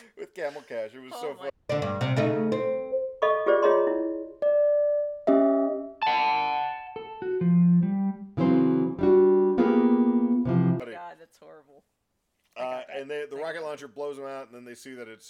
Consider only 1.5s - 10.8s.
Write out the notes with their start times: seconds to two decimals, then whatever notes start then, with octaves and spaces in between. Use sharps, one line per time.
1.69 D3 D4
1.82 G2
2.01 C3
2.16 C#3 A3 D#4
2.52 C4
3.22 A4 D#5 F5 B5 C#6
3.46 F4 G4 G#4 C5 D5
3.63 F4 G#4 C#5 D#5 A#5 C6
3.87 E4
4.42 D5
5.27 C#4 G4 D#5 E5
6.03 F#5 A5
6.96 A4
7.22 F#4
7.41 F3
7.83 G3
8.37 C#3 E3 F#3 C4 C5
8.99 G3 D4 F#4
9.58 A#3 B3 F4 G4 G#4 A#4
10.45 C3 E3 F3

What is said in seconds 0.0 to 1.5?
with camel cash. It was oh so funny.